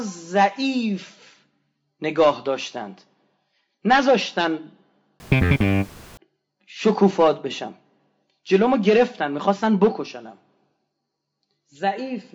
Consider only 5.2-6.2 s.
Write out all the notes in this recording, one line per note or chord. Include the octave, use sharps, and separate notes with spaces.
C3
F2
C#3
G2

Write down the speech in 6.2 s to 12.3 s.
شکوفات بشم. جلومو گرفتن می‌خواستن بکشنم. ضعیف